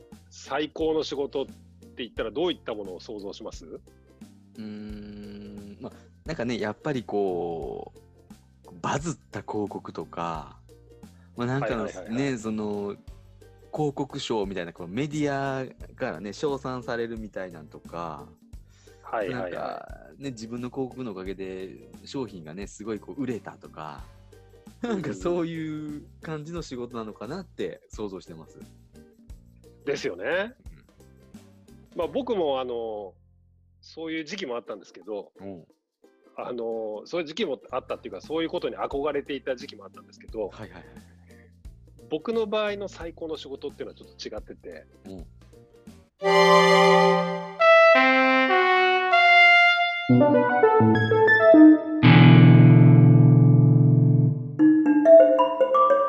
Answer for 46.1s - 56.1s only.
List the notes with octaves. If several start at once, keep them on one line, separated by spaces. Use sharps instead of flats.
F3 G4 D5 C6
E5
C4
F#4
F5
B2
D4
B4
F#5
A4
A2
G#6
A4
A6
E5
D#4
B2 D3 E3
D#4
D4
E5
C5
B5
C5
D6
C#5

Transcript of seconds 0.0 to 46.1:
最高の仕事って言ったら、どういったものを想像します？うーんまあなんかねやっぱりこうバズった広告とかまあなんかのはいはいはいはいねその広告賞みたいなこうメディアからね称賛されるみたいなんとかなんはいはいはか、ね、自分の広告のおかげで商品がね、すごいこう売れたとか、なんかそういう感じの仕事なのかなって想像してます。い。ですよね。まあ、僕も、あの、そういう時期もあったんですけど、うん。あの、そういう時期もあったっていうか、そういうことに憧れていた時期もあったんですけど、はいはいはい。僕の場合の最高の仕事っていうのはちょっと違ってて、うん